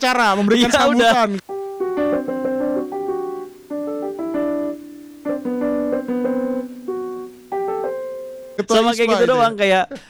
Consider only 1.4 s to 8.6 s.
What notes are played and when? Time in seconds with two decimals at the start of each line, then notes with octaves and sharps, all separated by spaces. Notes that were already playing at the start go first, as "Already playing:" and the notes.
1.49 G4
1.80 F#4
1.97 D4
2.12 C4
2.28 C4
2.44 C4
2.60 D4
2.76 F#4
2.92 G4
3.08 F#4
3.70 D4
3.87 A4
4.02 G4
4.19 E4
4.34 D4
5.25 D4
5.29 C4
5.45 B3
5.61 D4
5.92 C4
6.08 B3
6.24 C4
6.88 F#4
7.52 G4
7.68 A4
7.84 C5